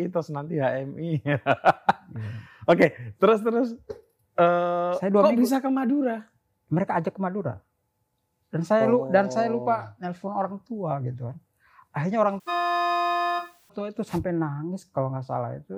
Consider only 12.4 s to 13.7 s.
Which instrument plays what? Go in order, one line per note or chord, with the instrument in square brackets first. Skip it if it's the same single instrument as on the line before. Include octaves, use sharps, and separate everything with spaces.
[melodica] F4 D#6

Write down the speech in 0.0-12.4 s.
terus nanti HMI. Iya. Oke, terus terus eh Saya dua kok minggu- bisa ke Madura? Mereka ajak ke Madura. Dan saya lu dan saya Oh. lupa nelpon orang tua gitu kan. akhirnya orang